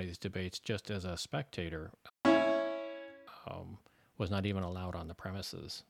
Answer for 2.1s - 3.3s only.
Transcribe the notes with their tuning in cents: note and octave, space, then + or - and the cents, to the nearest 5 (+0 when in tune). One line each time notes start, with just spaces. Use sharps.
C#4 +0 E4 +0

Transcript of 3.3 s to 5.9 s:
um, was not even allowed on the premises.